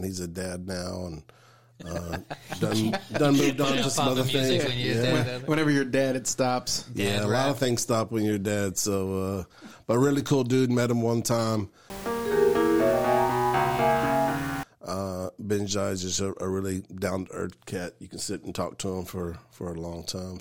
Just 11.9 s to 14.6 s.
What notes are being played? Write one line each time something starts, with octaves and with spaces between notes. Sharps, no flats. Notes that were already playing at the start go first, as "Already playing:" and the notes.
Already playing: G3
A#3
G#4
E2 G4 A#4
A#3 E4 G#4
B2 C#5 E5
D#5 G5
B2 E5 G#5
G5 A#5
B2 G#5 B5
C#2 G5 A#5
A#3 E5 G#5
C#3
D#2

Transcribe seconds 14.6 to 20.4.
Uh, Benjai is just a, a really down to earth cat. You can sit and talk to him for, for a long time.